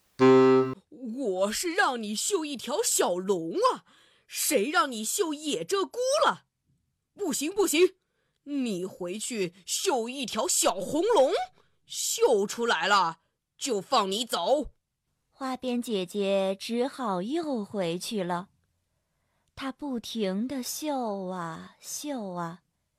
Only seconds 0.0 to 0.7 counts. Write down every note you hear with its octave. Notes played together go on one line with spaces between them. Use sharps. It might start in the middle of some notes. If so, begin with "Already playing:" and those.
C3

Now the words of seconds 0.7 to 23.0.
我是让你绣一条小龙啊，谁让你绣野鹧鸪了？不行，不行。你回去绣一条小红龙，绣出来了就放你走。花边姐姐只好又回去了。她不停地绣啊绣啊，